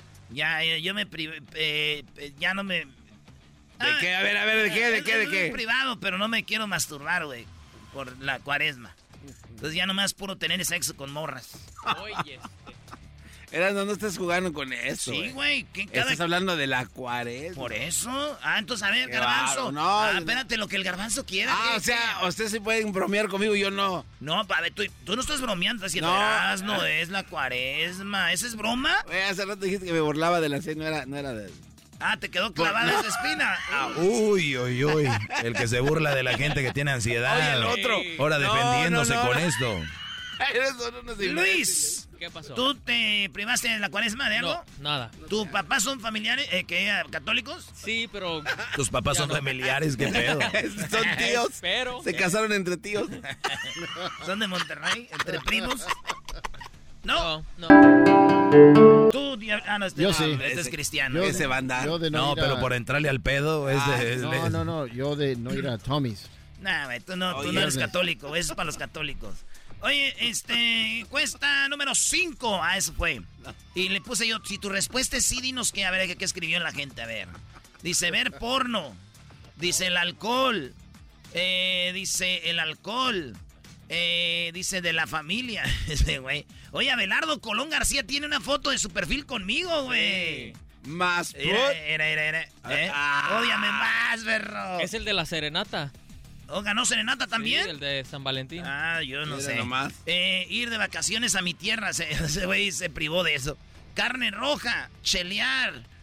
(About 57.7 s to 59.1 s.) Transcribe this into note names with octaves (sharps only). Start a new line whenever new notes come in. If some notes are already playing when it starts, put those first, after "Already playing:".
Already playing: G3 D4 E4 G4
C3
G3
G3
D3
A3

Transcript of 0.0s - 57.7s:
Ya, yo me privé, eh, eh, ya no me... ¿De qué? A ver, a ver, ¿de qué? ¿De qué? ¿De qué? privado, pero no me quiero masturbar, güey, por la cuaresma. Entonces ya nomás puro tener sexo con morras. Oye, este. Eras, no, no estás jugando con eso. Sí, güey, que cada... Estás hablando de la cuaresma. Por eso. Ah, entonces, a ver, Qué garbanzo. bárbaro, no, ah, no. espérate, lo que el garbanzo quiera. Ah, ¿qué- o sea, ustedes sí pueden bromear conmigo, yo no. No, a ver, tú, tú no estás bromeando, estás diciendo, No. no, es la cuaresma. ¿Esa es broma? Güey, hace rato dijiste que me burlaba de la serie, no era, no era de... Ah, te quedó clavada esa espina. Ah, Uy, uy, uy. El que se burla de la gente que tiene ansiedad. Oye, el otro. Ahora defendiéndose no, no, con no. esto. Luis, ¿Qué pasó? ¿tú te privaste de la cuaresma de algo? No, nada. ¿Tus papás son familiares, eh, que eh, católicos? Sí, pero. Tus papás son no. familiares, qué pedo. Son tíos. Pero. Se casaron entre tíos. ¿Son de Monterrey? ¿Entre primos? No, No, no.